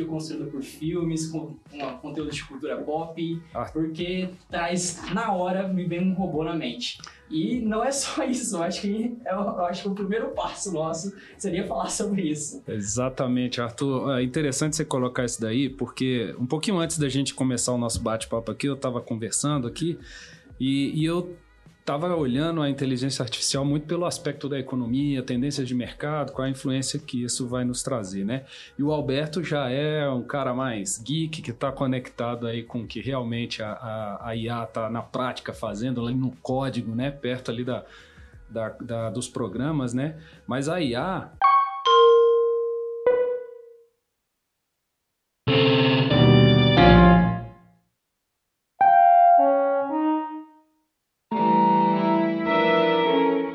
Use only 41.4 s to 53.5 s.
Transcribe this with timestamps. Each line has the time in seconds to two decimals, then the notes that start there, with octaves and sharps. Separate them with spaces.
41.42 G5 C#6
41.86 A#4 C6
43.06 B4
45.48 C#3 C4 A4
46.11 D#2 B2 D3 G3 D5
46.77 A#1 A2 F3 C#4 F4
48.81 F5 G5
49.39 C#4
49.90 D#4
51.32 E3 G3 A3 A#5
51.90 E4
52.46 F3 D4 E4 A#4 B4 E5
53.07 C#4 A4